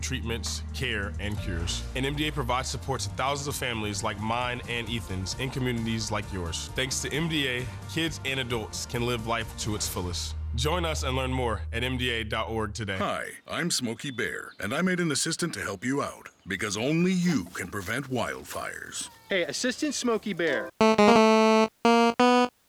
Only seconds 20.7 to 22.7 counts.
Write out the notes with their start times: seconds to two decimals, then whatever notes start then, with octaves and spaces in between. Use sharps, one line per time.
20.81 A3
20.98 G#3
21.08 A#3
21.16 A3
21.85 A#3
22.20 B3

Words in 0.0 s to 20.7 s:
treatments, care, and cures. And MDA provides support to thousands of families like mine and Ethan's in communities like yours. Thanks to MDA, kids and adults can live life to its fullest. Join us and learn more at MDA.org today. Hi, I'm Smokey Bear, and I made an assistant to help you out because only you can prevent wildfires. Hey, Assistant Smokey Bear.